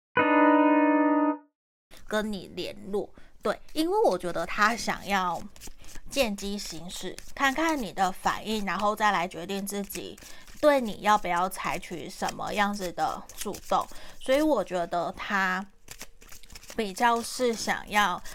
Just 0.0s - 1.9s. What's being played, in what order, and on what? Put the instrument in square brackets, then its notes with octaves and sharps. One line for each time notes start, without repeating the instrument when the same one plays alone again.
[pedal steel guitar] D4 D#4 B4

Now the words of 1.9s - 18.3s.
跟你联络。对，因为我觉得他想要。见机行事，看看你的反应，然后再来决定自己对你要不要采取什么样子的主动。所以我觉得他比较是想要